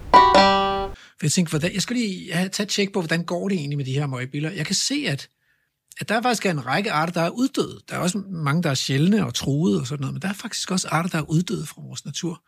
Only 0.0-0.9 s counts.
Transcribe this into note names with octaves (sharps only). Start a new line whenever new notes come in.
F#4 G4 B5
G3 G4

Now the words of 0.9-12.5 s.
For jeg tænkte, hvordan, jeg skal lige tage et tjek på, hvordan går det egentlig med de her møgbiller. Jeg kan se, at, at der er faktisk en række arter, der er uddøde. Der er også mange, der er sjældne og truede og sådan noget, men der er faktisk også arter, der er uddøde fra vores natur.